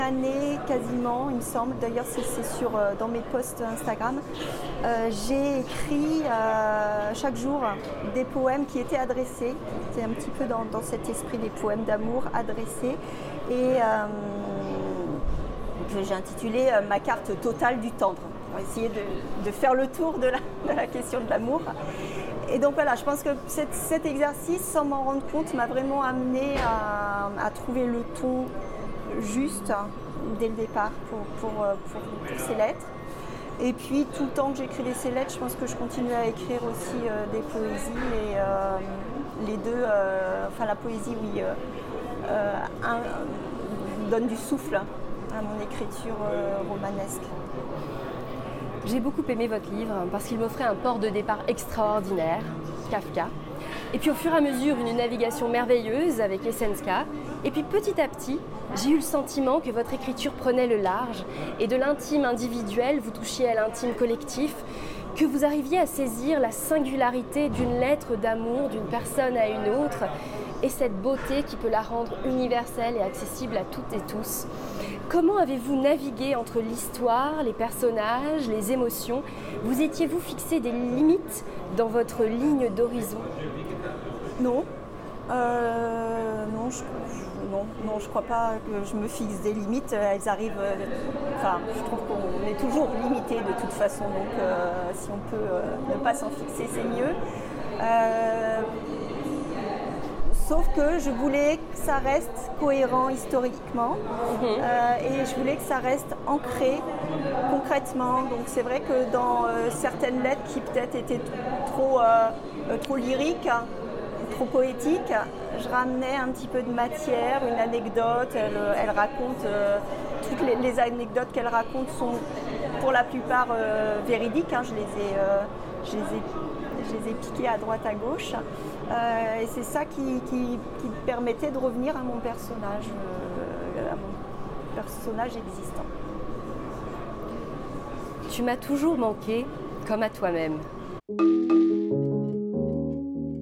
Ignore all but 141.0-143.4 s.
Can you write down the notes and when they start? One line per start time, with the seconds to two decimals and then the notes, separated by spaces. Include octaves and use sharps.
141.09 G#3
141.19 E4
141.29 B3
141.50 G#3 E4
141.70 G#3
141.91 C#3
142.11 G#3
142.32 G#3
142.53 D#2
142.73 C#4
142.94 C#4
143.15 D#2